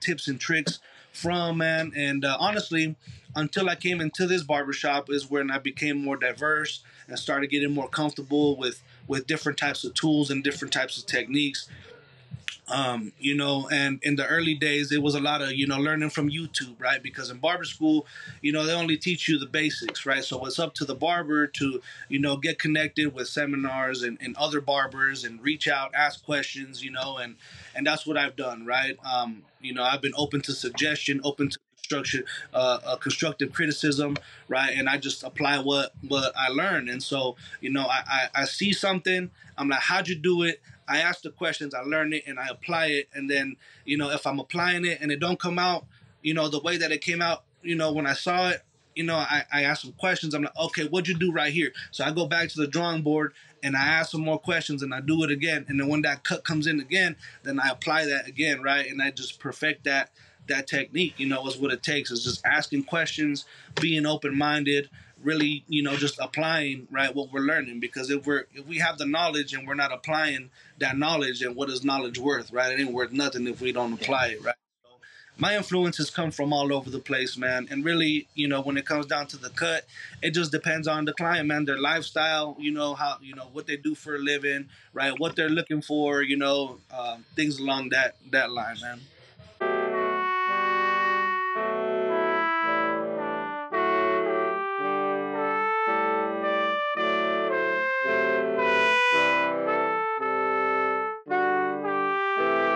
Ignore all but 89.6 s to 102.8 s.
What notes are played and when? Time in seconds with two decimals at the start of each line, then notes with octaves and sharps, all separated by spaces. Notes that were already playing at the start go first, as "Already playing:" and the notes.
Already playing: B2 F#3 A3 G4
89.93 F#4
90.48 B2 G3
91.55 B2 F#3 A3
92.10 E4
92.64 A2 E3 G3
93.17 D4
93.71 A2 F#3 A3 F#4
94.26 G4
94.80 D3 G3
95.34 A4
95.88 A2 G3
96.43 D5
96.97 A2 F#3 A3 D5
97.50 C5
98.04 C3 F#3 A3
98.58 B4
99.13 C3 E3 G3
99.67 A4
100.20 C3 G3 A4
101.28 D3 G3 F#4
101.83 G4
102.36 C3 E3 A3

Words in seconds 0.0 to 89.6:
tips and tricks from, man. And uh, honestly, until I came into this barbershop, is when I became more diverse and started getting more comfortable with with different types of tools and different types of techniques um, you know, and in the early days, it was a lot of, you know, learning from YouTube, right? Because in barber school, you know, they only teach you the basics, right? So it's up to the barber to, you know, get connected with seminars and, and other barbers and reach out, ask questions, you know, and, and that's what I've done, right? Um, you know, I've been open to suggestion, open to construction, uh, uh, constructive criticism, right? And I just apply what what I learn. And so, you know, I, I, I see something, I'm like, how'd you do it? I ask the questions, I learn it, and I apply it. And then, you know, if I'm applying it and it don't come out, you know, the way that it came out, you know, when I saw it, you know, I, I ask some questions. I'm like, okay, what'd you do right here? So I go back to the drawing board and I ask some more questions and I do it again. And then when that cut comes in again, then I apply that again, right? And I just perfect that that technique, you know, is what it takes is just asking questions, being open minded, really, you know, just applying right what we're learning. Because if we're if we have the knowledge and we're not applying that knowledge, and what is knowledge worth, right? It ain't worth nothing if we don't apply it, right? So my influences come from all over the place, man. And really, you know, when it comes down to the cut, it just depends on the client, man, their lifestyle, you know, how, you know, what they do for a living, right? What they're looking for, you know, uh, things along that that line, man.